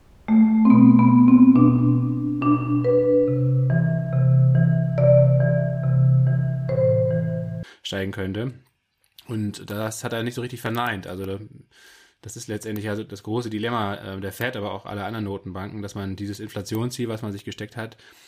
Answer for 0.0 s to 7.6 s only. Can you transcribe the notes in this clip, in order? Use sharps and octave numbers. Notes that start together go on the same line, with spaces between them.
A3
C4
B2 B3
B3
C4
B2 D4
B2 D4
B4
C3
E3
C3
E3
C3 D5
E3
C3
E3
A2 C5
E3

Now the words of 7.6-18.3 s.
steigen könnte. Und das hat er nicht so richtig verneint. Also das ist letztendlich also das große Dilemma äh, der Fed, aber auch aller anderen Notenbanken, dass man dieses Inflationsziel, was man sich gesteckt hat,